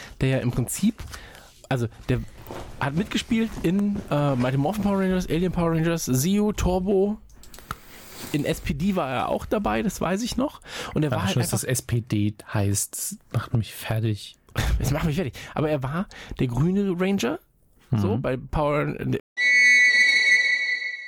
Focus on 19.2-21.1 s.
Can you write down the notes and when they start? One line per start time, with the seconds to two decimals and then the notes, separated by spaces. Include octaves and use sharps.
19.37 B6 C#7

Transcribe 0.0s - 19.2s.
der ja im Prinzip, also der hat mitgespielt in äh, Mighty Morphin Power Rangers, Alien Power Rangers, Zeo, Turbo. In SPD war er auch dabei, das weiß ich noch. Und er war Ja, halt schon, dass einfach, das SPD heißt, macht mich fertig. das macht mich fertig. Aber er war der grüne Ranger. So, bei Power,